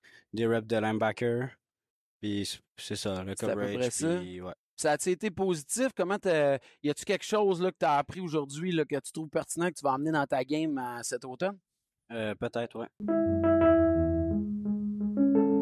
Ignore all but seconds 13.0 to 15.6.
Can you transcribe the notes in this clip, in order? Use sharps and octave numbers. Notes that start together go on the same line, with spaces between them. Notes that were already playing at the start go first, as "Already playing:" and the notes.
Already playing: G#3
E4
F#2
E4
E2 E4
E2
G#3
G#3
G#3
C#4
G#3 A4